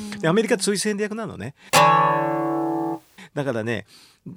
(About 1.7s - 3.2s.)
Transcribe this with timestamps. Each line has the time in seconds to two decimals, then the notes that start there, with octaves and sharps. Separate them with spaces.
1.73 D3 E3 C#4 C#5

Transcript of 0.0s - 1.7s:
で、アメリカってそういう戦略なのね。